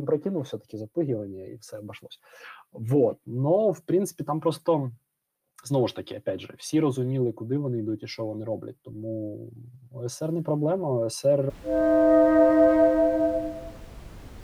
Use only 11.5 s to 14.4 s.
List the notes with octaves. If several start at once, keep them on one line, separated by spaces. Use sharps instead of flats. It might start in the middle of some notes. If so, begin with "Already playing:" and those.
D#4 C5 E5